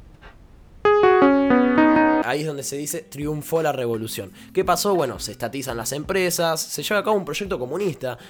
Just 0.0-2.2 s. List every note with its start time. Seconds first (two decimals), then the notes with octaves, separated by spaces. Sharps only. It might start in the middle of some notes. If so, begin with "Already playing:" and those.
0.85 G#4
1.03 F#4
1.22 C#4
1.50 B3
1.78 D#4
1.96 D#4